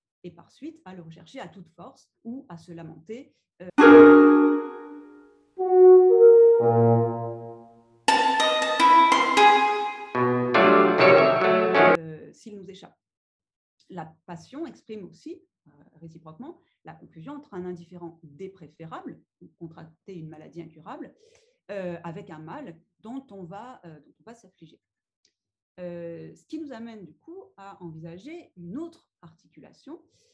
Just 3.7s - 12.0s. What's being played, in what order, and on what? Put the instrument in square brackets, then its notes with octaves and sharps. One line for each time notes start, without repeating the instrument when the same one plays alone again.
[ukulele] D4 F#4 G#4 A#4
[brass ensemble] F#4
A#4
A#2
[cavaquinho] A5
D#5
A5
E4
C6
G#4
[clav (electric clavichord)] B2
F#3 G3 A3 D4 F4 D5
C2 D#3 F#3 G3 A4 C#5
E5
F#3 A3
D#3 F3 F#3 A3 C#4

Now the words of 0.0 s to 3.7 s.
et par suite à le rechercher à toute force ou à se lamenter